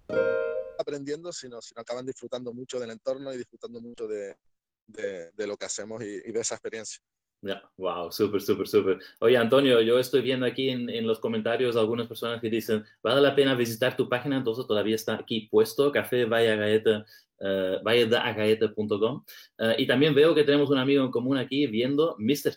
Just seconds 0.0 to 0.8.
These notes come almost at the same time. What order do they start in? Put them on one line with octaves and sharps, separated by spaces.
D#5 A#4 C5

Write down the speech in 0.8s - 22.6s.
aprendiendo, sino, sino acaban disfrutando mucho del entorno y disfrutando mucho de, de, de lo que hacemos y, y de esa experiencia. Wow, súper, súper, súper. Oye, Antonio, yo estoy viendo aquí en, en, los comentarios algunas personas que dicen, vale la pena visitar tu página, entonces todavía está aquí puesto, café galleta, uh, uh, y también veo que tenemos un amigo en común aquí viendo, Mr.